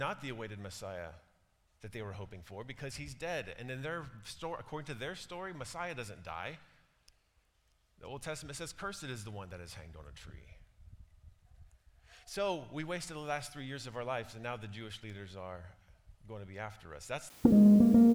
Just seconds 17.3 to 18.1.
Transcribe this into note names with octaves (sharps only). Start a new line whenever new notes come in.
A#3
G#3
A#3
A#3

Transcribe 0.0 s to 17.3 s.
not the awaited Messiah that they were hoping for because he's dead. And in their story, according to their story, Messiah doesn't die. The Old Testament says, Cursed is the one that is hanged on a tree. So we wasted the last three years of our lives, and now the Jewish leaders are going to be after us. That's